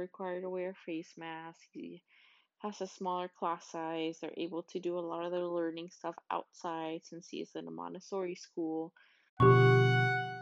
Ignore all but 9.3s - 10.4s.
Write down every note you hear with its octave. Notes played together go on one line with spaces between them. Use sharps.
B2 D3 F3 G4 F#5 C#6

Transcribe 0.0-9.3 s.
required to wear face masks. He has a smaller class size. They're able to do a lot of their learning stuff outside since he's in a Montessori school.